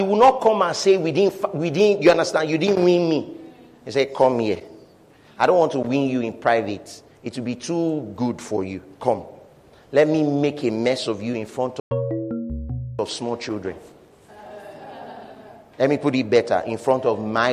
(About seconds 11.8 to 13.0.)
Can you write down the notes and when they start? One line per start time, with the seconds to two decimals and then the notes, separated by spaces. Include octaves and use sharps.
11.91 B2 A#4 C#5
12.11 E4
12.31 A#3
12.50 C#2
12.69 B2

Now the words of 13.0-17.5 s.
of small children. Let me put it better in front of my